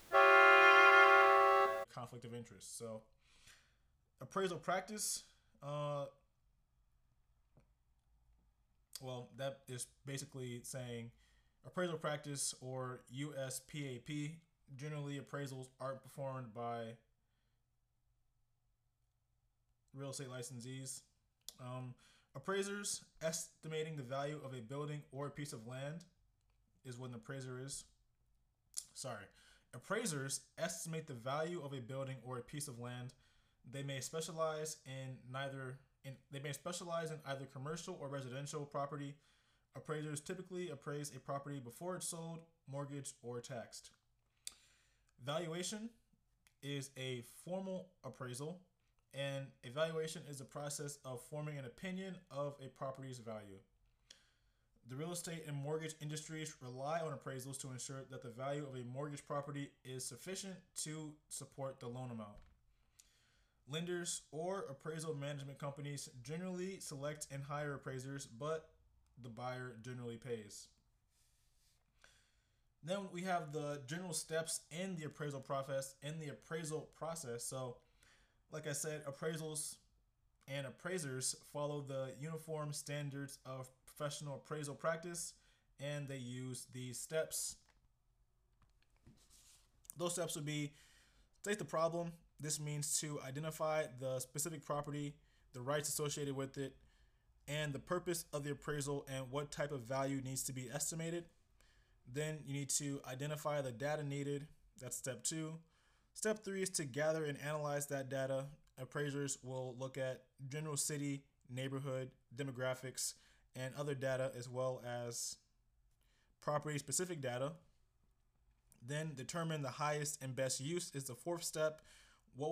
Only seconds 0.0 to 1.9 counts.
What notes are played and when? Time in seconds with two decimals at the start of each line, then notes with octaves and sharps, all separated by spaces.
0.13 F4 G4 C#5 E5